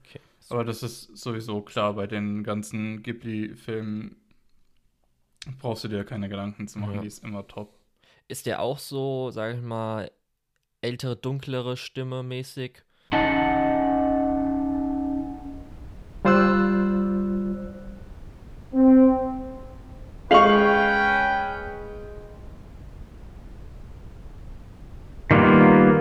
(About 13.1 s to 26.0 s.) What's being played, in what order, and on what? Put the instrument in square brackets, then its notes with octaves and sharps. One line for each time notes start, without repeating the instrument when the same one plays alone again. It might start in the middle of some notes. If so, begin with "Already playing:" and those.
[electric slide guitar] C#4 D#4 D#5 F#5 A5
[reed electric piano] G3 F4 C5 D5 E6 F#6
[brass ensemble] C4
[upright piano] G#3 F#7 [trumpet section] C#4 B4 G5 [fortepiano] F5 C#6
[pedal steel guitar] D#3 G3 A#3 B3 F4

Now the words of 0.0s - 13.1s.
Okay, Aber das ist sowieso klar, bei den ganzen Ghibli-Filmen brauchst du dir keine Gedanken zu machen, ja. die ist immer top. Ist der auch so, sag ich mal, ältere, dunklere Stimme mäßig?